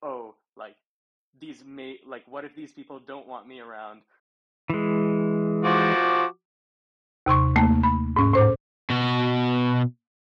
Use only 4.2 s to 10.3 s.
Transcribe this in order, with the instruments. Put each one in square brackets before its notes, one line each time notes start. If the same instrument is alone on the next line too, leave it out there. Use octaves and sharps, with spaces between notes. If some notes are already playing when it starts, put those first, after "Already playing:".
[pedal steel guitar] E3 G#3
[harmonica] F3 F#4 D6
[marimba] D#2 C3 C6 C#6
D#2 A3 A#3 A5
B5
G#2 C#4
A2 C5 D6
[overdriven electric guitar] B2 F#4